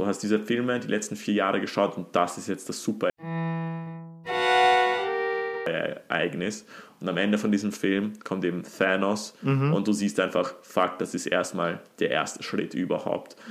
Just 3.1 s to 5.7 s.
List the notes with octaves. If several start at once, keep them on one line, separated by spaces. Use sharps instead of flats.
E3
F#4 B4 F5 F#5 A5
G4 A#4